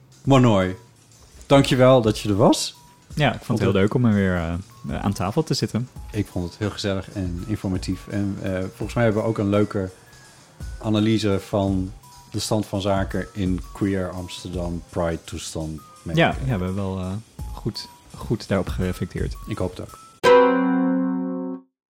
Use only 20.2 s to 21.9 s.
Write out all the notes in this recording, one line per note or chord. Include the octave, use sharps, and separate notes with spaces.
F#3 C4 B4